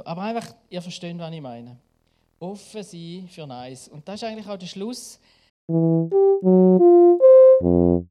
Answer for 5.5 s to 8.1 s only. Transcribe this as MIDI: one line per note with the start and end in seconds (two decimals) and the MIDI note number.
5.69 6.02 52
6.12 6.34 67
6.44 6.78 54
6.79 7.12 65
7.21 7.56 72
7.62 7.95 41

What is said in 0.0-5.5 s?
Aber einfach, ihr versteht, was ich meine. Offen sein für Nice. Und das ist eigentlich auch der Schluss.